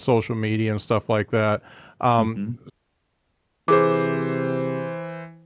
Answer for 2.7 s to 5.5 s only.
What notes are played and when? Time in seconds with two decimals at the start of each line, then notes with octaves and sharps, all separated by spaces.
3.68 C3 E3 G#4 C5 D6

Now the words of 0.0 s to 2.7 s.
social media and stuff like that. Um, mm-hmm.